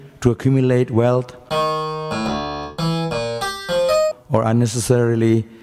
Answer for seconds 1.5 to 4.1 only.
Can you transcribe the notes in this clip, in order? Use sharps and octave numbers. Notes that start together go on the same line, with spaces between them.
D#3
A2
D2
E3
A#2
G4
F3
D#5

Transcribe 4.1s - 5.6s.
or unnecessarily